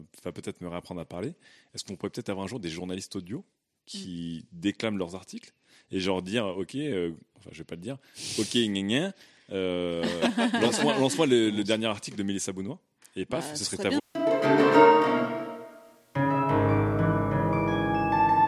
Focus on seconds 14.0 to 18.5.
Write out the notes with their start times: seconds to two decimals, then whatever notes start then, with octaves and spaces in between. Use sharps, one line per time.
14.15 E4
14.27 A4 C5
14.42 A#2 C#3 A3 D4 G4 A4
14.58 D4 F#4 A4 A#4 C5 D5
14.71 A3 D4 D#4 A#4 C#5
15.02 B2 A#3 E4
16.15 C#3
16.30 E5
16.49 G#1
16.69 D6
16.99 E3
17.31 C#3
17.53 D6
17.67 G#5
17.94 E7
18.12 A5
18.29 A5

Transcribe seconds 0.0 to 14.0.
va peut-être me réapprendre à parler. Est-ce qu'on pourrait peut-être avoir un jour des journalistes audio qui déclament leurs articles et genre dire ok, euh, enfin je vais pas le dire, ok gna gna, euh, lance-moi lance-moi le, le dernier article de Mélissa Bounois et paf, Bah, ce serait ta bien.